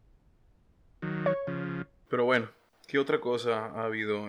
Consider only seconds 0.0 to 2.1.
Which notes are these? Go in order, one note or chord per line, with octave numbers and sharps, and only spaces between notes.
D#3 F#3
C#5
C#3 F3